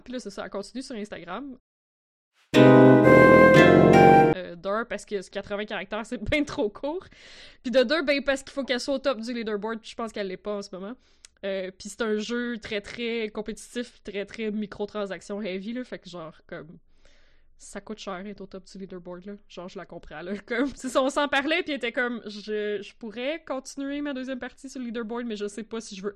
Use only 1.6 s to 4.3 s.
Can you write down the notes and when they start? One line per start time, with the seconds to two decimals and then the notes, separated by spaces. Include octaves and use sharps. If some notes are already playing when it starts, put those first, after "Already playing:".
2.54 C3 G#3 A3 D#4 B4
3.03 E1 C5
3.54 F#1 D#3 F4 E5
3.93 A#4 G5